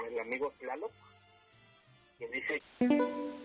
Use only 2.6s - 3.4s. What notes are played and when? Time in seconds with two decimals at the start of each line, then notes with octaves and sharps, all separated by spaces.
2.81 B3
2.90 D4
2.99 B4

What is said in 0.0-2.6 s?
el amigo Tlaloc, que dice